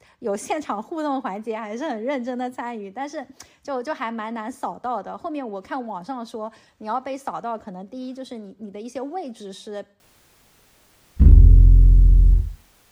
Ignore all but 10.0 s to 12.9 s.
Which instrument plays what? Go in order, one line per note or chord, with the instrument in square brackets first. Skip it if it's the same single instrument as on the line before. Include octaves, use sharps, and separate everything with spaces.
[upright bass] F1 D2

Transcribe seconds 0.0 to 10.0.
有现场互动环节还是很认真的参与，但是就就还蛮难扫到的。后面我看网上说，你要被扫到，可能第一就是你你的一些位置是。